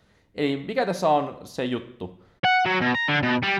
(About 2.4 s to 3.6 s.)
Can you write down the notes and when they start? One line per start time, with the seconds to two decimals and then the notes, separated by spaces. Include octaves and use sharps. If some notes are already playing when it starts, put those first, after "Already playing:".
2.45 F#5
2.66 F#3
2.81 B2
2.95 A#5
3.09 D3
3.23 B2
3.43 G3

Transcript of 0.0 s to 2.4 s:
Eli mikä tässä on se juttu?